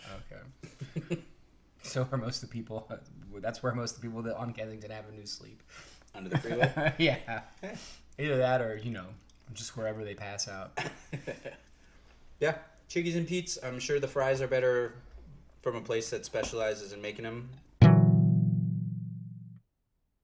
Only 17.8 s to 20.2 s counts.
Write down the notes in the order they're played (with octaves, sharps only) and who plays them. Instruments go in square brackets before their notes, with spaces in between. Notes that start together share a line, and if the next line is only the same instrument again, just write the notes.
[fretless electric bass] A#2 D3 E3 F#3